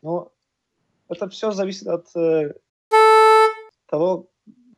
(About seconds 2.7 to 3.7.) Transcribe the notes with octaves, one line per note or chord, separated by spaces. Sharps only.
A4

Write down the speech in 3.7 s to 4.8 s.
того,